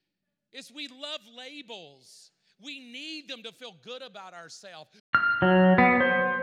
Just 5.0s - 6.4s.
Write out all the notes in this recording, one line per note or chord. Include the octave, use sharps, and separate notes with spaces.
F6
F#3
B3
C5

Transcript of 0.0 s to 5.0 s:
It's we love labels. We need them to feel good about ourselves.